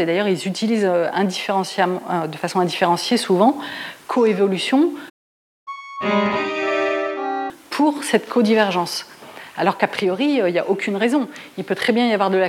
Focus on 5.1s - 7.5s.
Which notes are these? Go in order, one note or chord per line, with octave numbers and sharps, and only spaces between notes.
C#6
G3 G#3 D#5
D#4 G4
D5 E5
C#4 G4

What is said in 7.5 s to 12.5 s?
pour cette codivergence. Alors qu'a priori, euh, il n'y a aucune raison. Il peut très bien y avoir de la